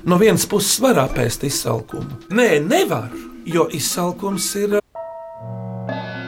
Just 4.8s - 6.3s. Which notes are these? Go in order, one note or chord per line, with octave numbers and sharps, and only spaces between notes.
E5 A#5
A#2 F#3
C4 D#5 A5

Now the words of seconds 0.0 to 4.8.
No vienas puses var apēst izsalkumu. Nē, nevar, jo izsalkums ir.